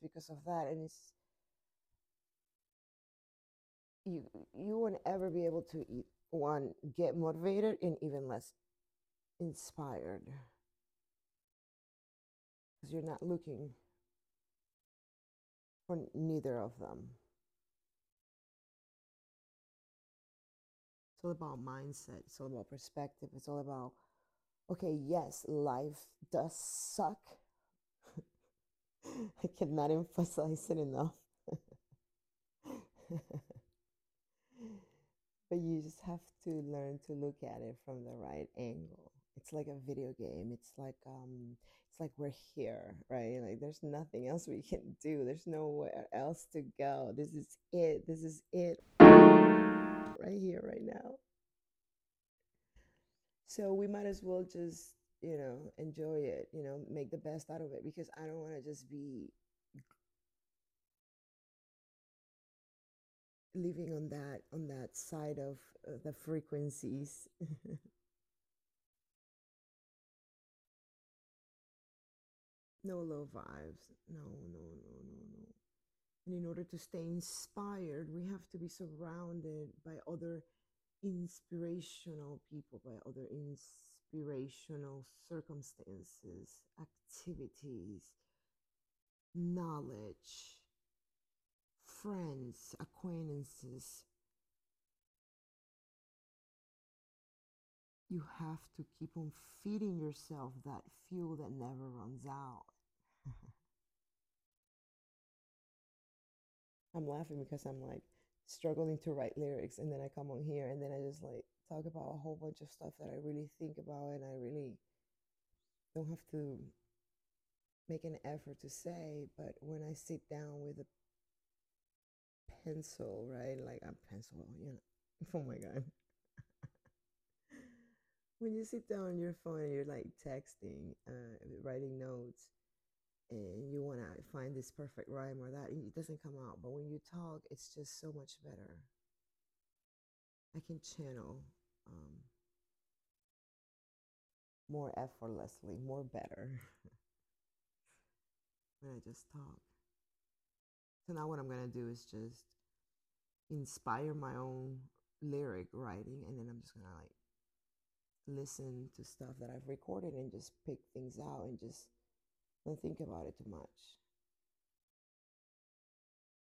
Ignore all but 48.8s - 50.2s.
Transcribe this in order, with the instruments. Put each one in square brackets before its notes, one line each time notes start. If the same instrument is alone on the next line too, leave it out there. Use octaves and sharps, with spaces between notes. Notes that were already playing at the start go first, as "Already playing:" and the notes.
[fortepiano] D#3 F#3 G#3 A3 F4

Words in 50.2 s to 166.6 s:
right here right now so we might as well just you know enjoy it you know make the best out of it because i don't want to just be living on that on that side of uh, the frequencies. No low vibes. No no no no no. And in order to stay inspired we have to be surrounded by other inspirational people by other inspirational circumstances activities knowledge friends, acquaintances. You have to keep on feeding yourself that fuel that never runs out. I'm laughing because I'm like struggling to write lyrics and then I come on here and then I just like talk about a whole bunch of stuff that I really think about and I really don't have to make an effort to say, but when I sit down with a pencil, right? Like a pencil, you know. Oh my God. when you sit down on your phone and you're like texting, uh, writing notes, and you want to find this perfect rhyme or that, it doesn't come out. But when you talk, it's just so much better. I can channel um, more effortlessly, more better when I just talk. So now what I'm going to do is just inspire my own lyric writing and then I'm just going to like listen to stuff that I've recorded and just pick things out and just don't think about it too much.